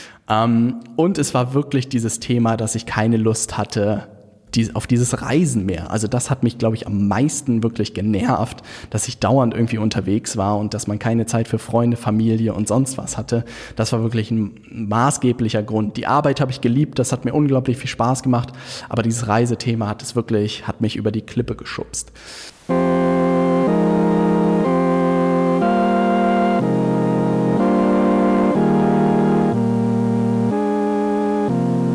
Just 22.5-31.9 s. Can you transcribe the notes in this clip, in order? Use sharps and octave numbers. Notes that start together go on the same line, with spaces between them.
F3 C4 G4 C5
F3 G#3 D#4 A#4
F3 C4 G4 C5
G3 A#3 F4 C5 F5
C3 F3 G#3 D#4 A#4
G3 A#3 D4 F4 C5
D#3 G3 A#3 F4 G#4
A#2 G3 A#3
G#3 D4 G#4
C3 F3 A#3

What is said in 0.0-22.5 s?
Ähm, und es war wirklich dieses Thema, dass ich keine Lust hatte, die, auf dieses Reisen mehr. Also das hat mich, glaube ich, am meisten wirklich genervt, dass ich dauernd irgendwie unterwegs war und dass man keine Zeit für Freunde, Familie und sonst was hatte. Das war wirklich ein maßgeblicher Grund. Die Arbeit habe ich geliebt, das hat mir unglaublich viel Spaß gemacht, aber dieses Reisethema hat es wirklich, hat mich über die Klippe geschubst.